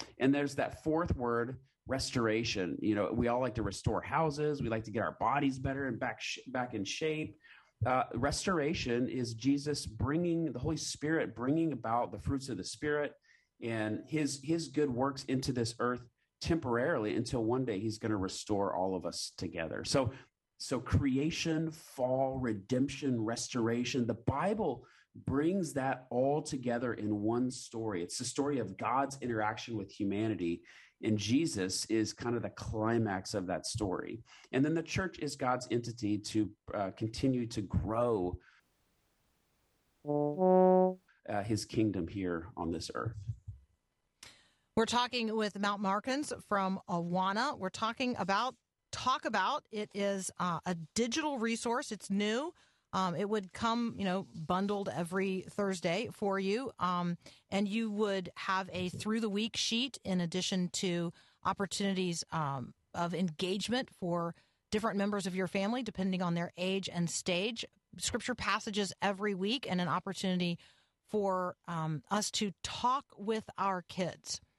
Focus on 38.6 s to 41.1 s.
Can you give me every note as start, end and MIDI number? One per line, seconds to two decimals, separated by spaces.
40.07 40.31 50
40.37 40.88 54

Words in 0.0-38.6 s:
And there's that fourth word, restoration. You know, we all like to restore houses, we like to get our bodies better and back sh- back in shape. Uh, restoration is Jesus bringing the Holy Spirit, bringing about the fruits of the Spirit and His His good works into this earth temporarily until one day He's going to restore all of us together. So, so creation, fall, redemption, restoration. The Bible brings that all together in one story. It's the story of God's interaction with humanity. And Jesus is kind of the climax of that story. And then the church is God's entity to uh, continue to grow